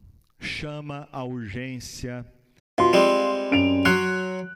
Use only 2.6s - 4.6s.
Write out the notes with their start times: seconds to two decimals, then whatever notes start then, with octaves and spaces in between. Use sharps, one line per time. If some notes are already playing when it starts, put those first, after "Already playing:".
2.78 B2 F4 C6
2.93 G3 G#3 C4
3.51 F#2 D7 F7
3.85 F#3 C#5 C6 F#6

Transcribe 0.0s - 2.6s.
chama a urgência